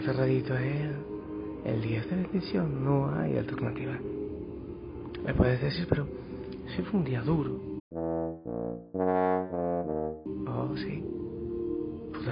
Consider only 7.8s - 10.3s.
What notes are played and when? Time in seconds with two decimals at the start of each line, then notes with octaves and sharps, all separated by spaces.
7.92 E2
8.45 A#1
8.95 F#2
9.51 F2
9.84 D#2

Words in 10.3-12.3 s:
Oh, sí. Pudo